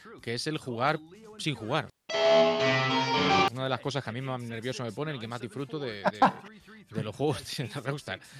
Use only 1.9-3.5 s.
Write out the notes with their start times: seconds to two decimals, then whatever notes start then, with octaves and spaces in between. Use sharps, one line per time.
2.10 G#4 E5
2.60 C3
2.90 A#4
3.14 F#2 D3
3.30 F#3 G4